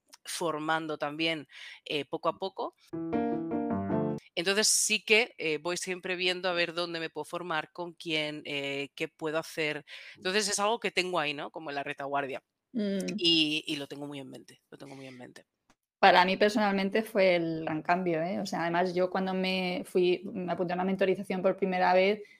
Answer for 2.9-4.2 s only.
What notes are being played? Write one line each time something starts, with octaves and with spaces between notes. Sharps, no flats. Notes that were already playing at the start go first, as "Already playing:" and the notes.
E3
A#3 D4
E3
A#3 D4
G2
D3 F3 A3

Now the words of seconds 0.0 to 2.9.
formando también eh, poco a poco.